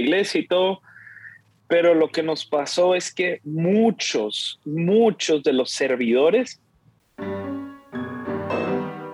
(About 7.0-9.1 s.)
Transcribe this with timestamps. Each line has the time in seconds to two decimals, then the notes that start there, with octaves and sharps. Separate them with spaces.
7.18 G2 G3
7.44 C#4
7.92 F#1 B2 G#6
8.25 G2 A#2 D#3 G3
8.50 E3 F#3 A#3 D#4 C5
8.67 D#3 G3 B3